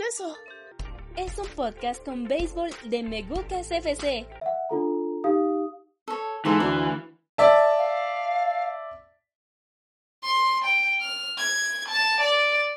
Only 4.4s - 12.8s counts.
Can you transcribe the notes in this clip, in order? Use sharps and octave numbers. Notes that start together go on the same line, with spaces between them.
E5 F#5
D4 F4 A4 A#5
D#4 G4 F5 D#6
A4 C#5
G#2 E3 F4 A4
D2 F5
D5 E5 A5
F5
C6
G5
F6
G#6
A5
D5